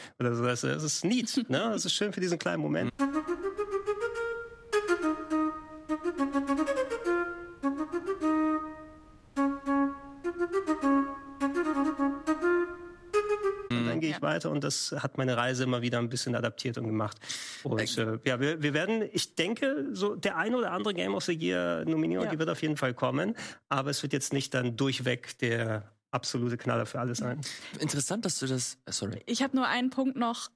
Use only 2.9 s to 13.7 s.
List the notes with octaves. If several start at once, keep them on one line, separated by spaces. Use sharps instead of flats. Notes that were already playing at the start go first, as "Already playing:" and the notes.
C#4
D#4
F4
G4
G#4
G4
G#4
A#4
A#4
G#4
F4
D#4
D#4
D#4
F4
C#4
C#4
C#4
D#4
C#5
C5
A#4
F4
C#4
D#4
F4
G4
D#4
C#4
C#4
F4
F4
G4
D#4
C#4
C#4
F4
D#4
C#4
D#4
C#4
D#4
F4
G#4
G#4
G4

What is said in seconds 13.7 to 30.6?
und dann mhm. gehe ich ja. weiter und das hat meine Reise immer wieder ein bisschen adaptiert und gemacht. Und äh, ja, wir, wir werden, ich denke, so der ein oder andere Game of the Year Nominierung, ja. die wird auf jeden Fall kommen. Aber es wird jetzt nicht dann durchweg der absolute Knaller für alles sein. Interessant, dass du das. Äh, sorry. Ich habe nur einen Punkt noch.